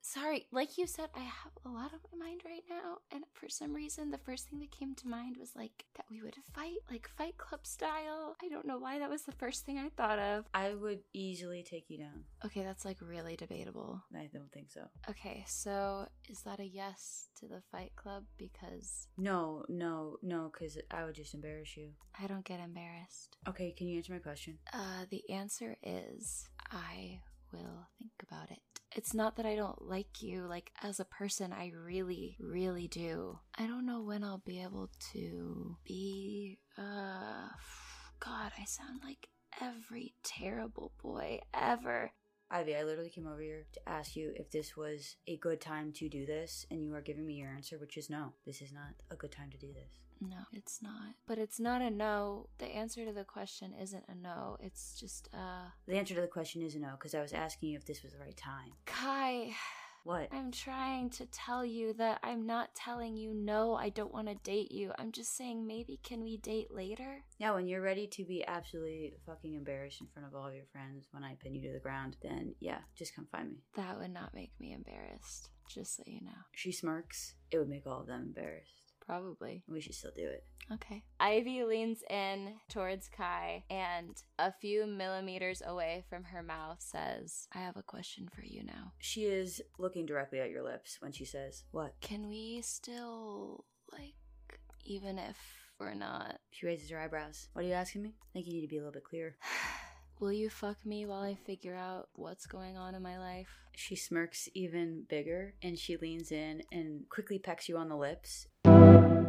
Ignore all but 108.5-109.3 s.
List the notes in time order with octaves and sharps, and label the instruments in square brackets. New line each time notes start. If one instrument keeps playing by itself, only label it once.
[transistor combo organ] G2 E3 B3 E4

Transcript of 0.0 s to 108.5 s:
Sorry, like you said, I have a lot on my mind right now, and for some reason, the first thing that came to mind was like that we would fight, like Fight Club style. I don't know why that was the first thing I thought of. I would easily take you down. Okay, that's like really debatable. I don't think so. Okay, so is that a yes to the Fight Club? Because No, no, no, because I would just embarrass you. I don't get embarrassed. Okay, can you answer my question? Uh, the answer is I will think about it. It's not that I don't like you, like as a person, I really, really do. I don't know when I'll be able to be, uh, God, I sound like every terrible boy ever. Ivy, I literally came over here to ask you if this was a good time to do this, and you are giving me your answer, which is no. This is not a good time to do this. No, it's not. But it's not a no. The answer to the question isn't a no. It's just, uh, The answer to the question is a no, because I was asking you if this was the right time. Kai. What? I'm trying to tell you that I'm not telling you no, I don't want to date you. I'm just saying maybe can we date later? Yeah, when you're ready to be absolutely fucking embarrassed in front of all of your friends when I pin you to the ground, then yeah, just come find me. That would not make me embarrassed, just so you know. She smirks. It would make all of them embarrassed. Probably. We should still do it. Okay. Ivy leans in towards Kai and a few millimeters away from her mouth says, I have a question for you now. She is looking directly at your lips when she says, What? Can we still, like, even if we're not? She raises her eyebrows. What are you asking me? I think you need to be a little bit clearer. Will you fuck me while I figure out what's going on in my life? She smirks even bigger and she leans in and quickly pecks you on the lips